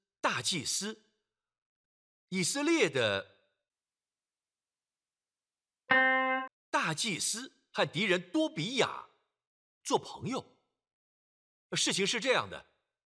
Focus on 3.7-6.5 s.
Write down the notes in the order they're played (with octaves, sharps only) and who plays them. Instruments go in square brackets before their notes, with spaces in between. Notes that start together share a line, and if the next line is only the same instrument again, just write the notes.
[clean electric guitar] C4 [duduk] C5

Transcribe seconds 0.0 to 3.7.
大祭司以色列的